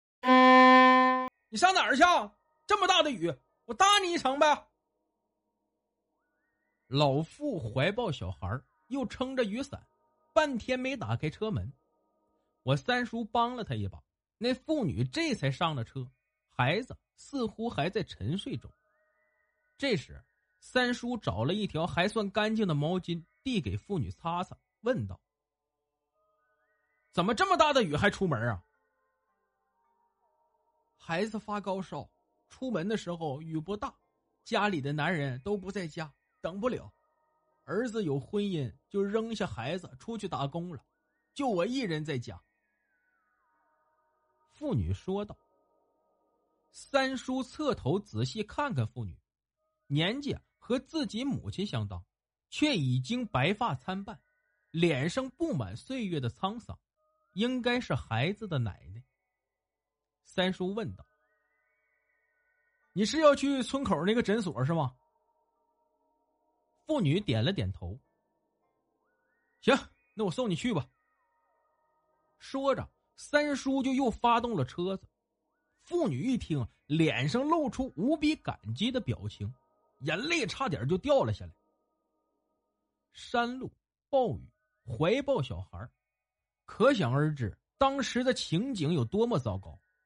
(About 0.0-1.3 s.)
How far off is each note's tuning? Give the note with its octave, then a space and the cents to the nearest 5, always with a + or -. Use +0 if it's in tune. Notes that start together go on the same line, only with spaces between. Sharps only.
C4 -35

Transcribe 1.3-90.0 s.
你上哪儿去？这么大的雨，我搭你一程呗。”老妇怀抱小孩，又撑着雨伞，半天没打开车门。我三叔帮了他一把，那妇女这才上了车。孩子似乎还在沉睡中。这时，三叔找了一条还算干净的毛巾，递给妇女擦擦，问道。怎么这么大的雨还出门啊？孩子发高烧，出门的时候雨不大，家里的男人都不在家，等不了。儿子有婚姻，就扔下孩子出去打工了，就我一人在家。妇女说道。三叔侧头仔细看看妇女，年纪和自己母亲相当，却已经白发参半，脸上布满岁月的沧桑。应该是孩子的奶奶。三叔问道：“你是要去村口那个诊所是吗？”妇女点了点头。行，那我送你去吧。说着，三叔就又发动了车子。妇女一听，脸上露出无比感激的表情，眼泪差点就掉了下来。山路暴雨，怀抱小孩可想而知，当时的情景有多么糟糕。